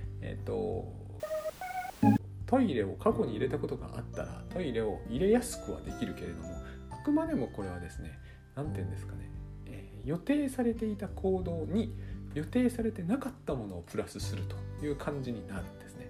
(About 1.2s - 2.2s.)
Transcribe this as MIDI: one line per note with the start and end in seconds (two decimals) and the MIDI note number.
1.23 1.49 75
1.61 1.90 78
2.03 2.16 45
2.03 2.16 56
2.03 2.16 57
2.03 2.16 61
2.03 2.16 80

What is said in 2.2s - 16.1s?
トイレを過去に入れたことがあったらトイレを入れやすくはできるけれどもあくまでもこれはですね何て言うんですかね、えー、予定されていた行動に予定されてなかったものをプラスするという感じになるんですね。